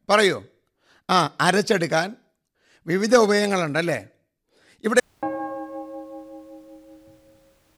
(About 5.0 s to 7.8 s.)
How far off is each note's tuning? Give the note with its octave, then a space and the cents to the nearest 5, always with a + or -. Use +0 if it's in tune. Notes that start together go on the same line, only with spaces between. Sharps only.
D#4 +30 C#5 -35 G#5 -45